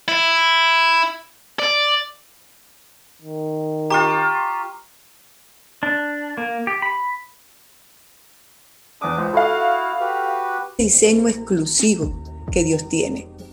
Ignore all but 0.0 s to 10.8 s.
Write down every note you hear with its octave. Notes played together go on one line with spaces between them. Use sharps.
E4
D5
D#3
F4 G4 A#5 C#6
D4
A#3
G4
B5
E2 D4 D6 D#6
C#2 C5
E4 F#4 A4 F5
F#4 G4 B4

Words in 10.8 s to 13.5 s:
diseño exclusivo que Dios tiene,